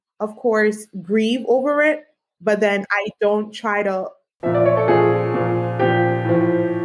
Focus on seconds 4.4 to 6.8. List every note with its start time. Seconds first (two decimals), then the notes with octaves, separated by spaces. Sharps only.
4.43 A#2 F3 E5
4.54 D5
4.65 C#5
4.77 A4
4.88 A#2 F3 G#4
5.34 A#2 F3
5.79 A#2 F3 G4
6.25 A2 F3